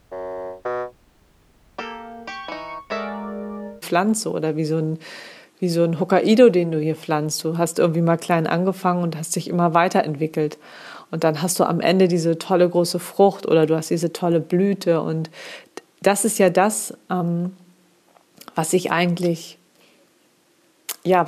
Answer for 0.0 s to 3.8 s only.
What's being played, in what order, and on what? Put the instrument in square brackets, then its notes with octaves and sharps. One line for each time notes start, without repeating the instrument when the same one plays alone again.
[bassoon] F#2
B2
[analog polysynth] A#3 [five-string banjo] G4 A4
[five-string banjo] G4 [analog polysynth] C#6
[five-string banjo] E3 D#4
[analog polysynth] G#3 A#4 D5 [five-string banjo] F#4 A4 E5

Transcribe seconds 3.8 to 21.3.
Pflanze oder wie so ein, wie so ein Hokkaido, den du hier pflanzt. Du hast irgendwie mal klein angefangen und hast dich immer weiterentwickelt. Und dann hast du am Ende diese tolle große Frucht oder du hast diese tolle Blüte. Und das ist ja das, ähm, was ich eigentlich ja,